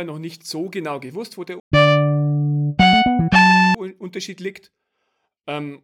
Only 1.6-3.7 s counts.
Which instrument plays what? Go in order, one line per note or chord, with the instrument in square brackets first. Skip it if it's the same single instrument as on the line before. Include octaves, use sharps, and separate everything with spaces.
[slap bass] D3 [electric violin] D5
[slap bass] F#3 [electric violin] F#5
[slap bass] A3
B3
E3
[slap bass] F#3 [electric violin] A5